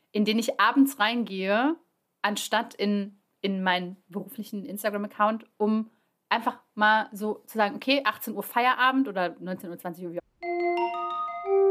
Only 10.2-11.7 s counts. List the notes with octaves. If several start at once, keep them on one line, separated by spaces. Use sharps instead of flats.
F4 F5
F5
A#5
D#6
D#6
F5
G4 G5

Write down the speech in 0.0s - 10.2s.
in den ich abends reingehe, anstatt in, in meinen beruflichen Instagram-Account, um einfach mal so zu sagen, okay, 18 Uhr Feierabend oder 19 Uhr, 20 Uhr, wie